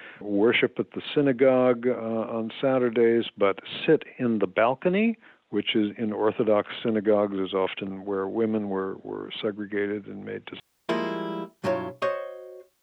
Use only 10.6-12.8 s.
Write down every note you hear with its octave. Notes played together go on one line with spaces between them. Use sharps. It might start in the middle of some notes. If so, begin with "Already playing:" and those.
F3 G3 G#3 A#3 E4 F4
B1 G2 F#3 E4 F4 C#5
F#4 C5 C#5 D#5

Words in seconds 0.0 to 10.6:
worship at the synagogue uh, on Saturdays, but sit in the balcony which is in Orthodox synagogues is often where women were, were segregated and made to